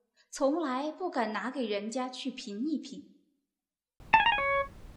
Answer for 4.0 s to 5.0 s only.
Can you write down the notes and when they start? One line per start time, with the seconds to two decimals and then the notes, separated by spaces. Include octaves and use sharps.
4.14 A5
4.20 G#5
4.26 A#5
4.32 G#5
4.38 C#5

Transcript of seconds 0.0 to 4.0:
从来不敢拿给人家去评一评。